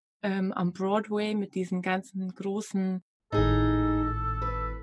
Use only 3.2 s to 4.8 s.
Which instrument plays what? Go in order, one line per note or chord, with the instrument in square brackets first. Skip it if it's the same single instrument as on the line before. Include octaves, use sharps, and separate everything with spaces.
[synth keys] G#1 A2 [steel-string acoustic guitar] D#4 G#4 [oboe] A4
[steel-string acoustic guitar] B4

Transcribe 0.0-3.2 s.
ähm, am Broadway mit diesen ganzen großen